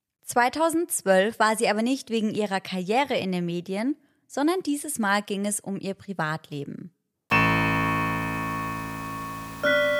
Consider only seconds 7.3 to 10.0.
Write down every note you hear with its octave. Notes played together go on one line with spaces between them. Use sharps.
A1 C#6 E7
C4 D5 F6 F#6 B6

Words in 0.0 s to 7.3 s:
2012 war sie aber nicht wegen ihrer Karriere in den Medien, sondern dieses Mal ging es um ihr Privatleben.